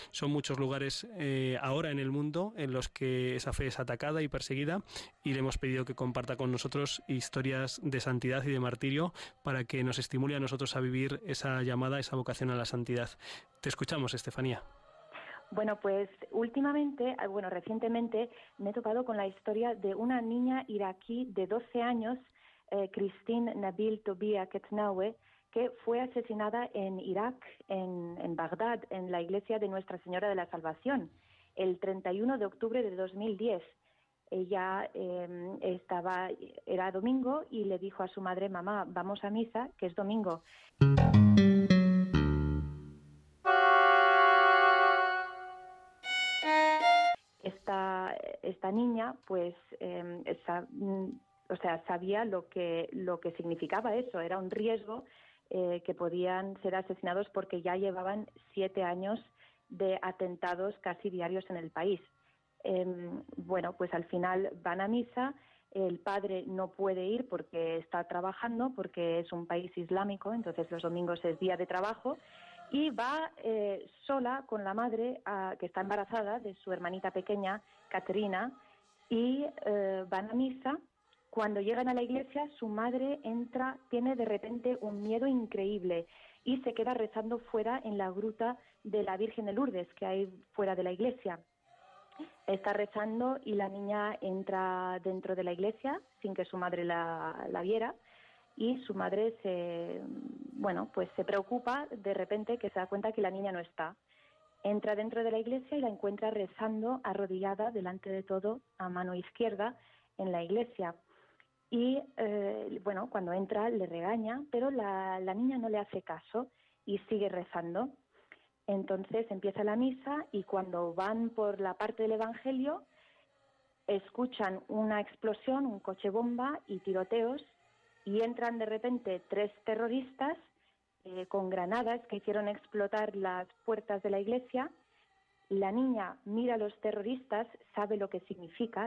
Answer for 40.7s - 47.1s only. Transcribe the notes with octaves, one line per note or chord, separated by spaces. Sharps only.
C#3
E1
G#2
G3
F#3
D2
F#4 G4 C#5 F5
F#5
D#4
F5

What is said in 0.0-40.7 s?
Son muchos lugares eh, ahora en el mundo en los que esa fe es atacada y perseguida y le hemos pedido que comparta con nosotros historias de santidad y de martirio para que nos estimule a nosotros a vivir esa llamada, esa vocación a la santidad. Te escuchamos, Estefanía. Bueno, pues últimamente, ah, bueno, recientemente me he tocado con la historia de una niña iraquí de 12 años, eh, Christine Nabil Tobia Ketnawe, que fue asesinada en Irak, en, en, Bagdad, en la iglesia de Nuestra Señora de la Salvación, el 31 de octubre de 2010. Ella eh, estaba, era domingo y le dijo a su madre, mamá, vamos a misa, que es domingo.